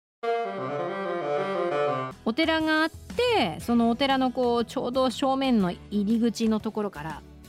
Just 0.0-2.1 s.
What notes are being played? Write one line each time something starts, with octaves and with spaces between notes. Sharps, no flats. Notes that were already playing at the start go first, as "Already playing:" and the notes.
A#3
G3
C3
D3
F3
G3
F3
D3
G3
F3
D3
C3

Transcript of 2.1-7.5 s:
お寺があってそのお寺のこうちょうど正面の入り口のところから